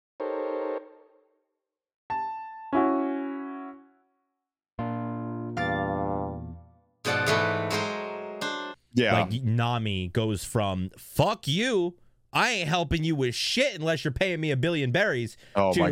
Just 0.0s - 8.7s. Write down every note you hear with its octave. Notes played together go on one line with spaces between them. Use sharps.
D#4 G4 A4 A#4 C5 C#5
A5
C#4 E4 F#4
A#2 D4 F4
E2 G2 F5 D6 A6
G#2 B2 F3 D5 F#5 A5
G#2 E3 A3 B4
F#3 G#3 A#4 C5
D4 C5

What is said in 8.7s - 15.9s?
Yeah. like Nami goes from fuck you I ain't helping you with shit unless you're paying me a billion berries oh my